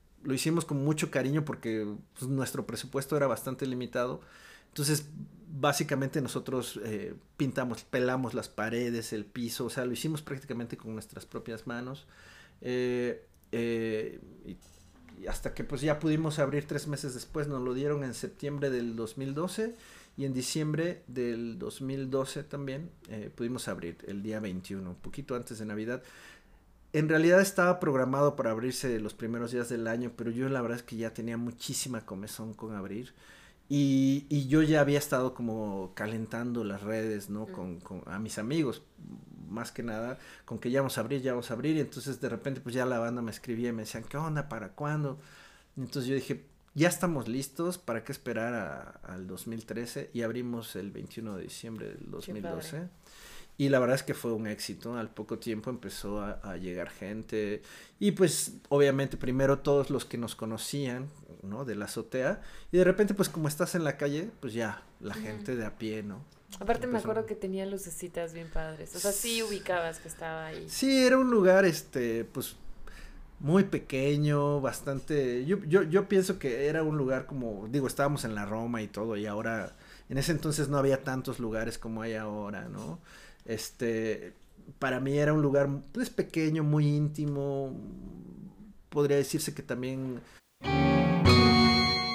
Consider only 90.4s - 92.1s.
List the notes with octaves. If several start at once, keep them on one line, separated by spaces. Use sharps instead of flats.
D#2 D3 F3 C#4 G4
F#2 B2 A#3 F#4 C#6 D#6 C7